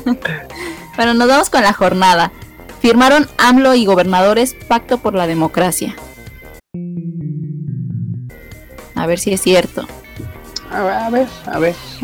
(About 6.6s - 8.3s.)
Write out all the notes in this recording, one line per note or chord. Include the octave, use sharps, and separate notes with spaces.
F3
E3
D3
D3
B2
A2
B2